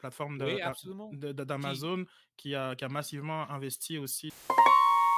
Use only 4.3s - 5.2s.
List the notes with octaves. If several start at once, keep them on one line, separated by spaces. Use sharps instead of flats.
C6
A#5
C#6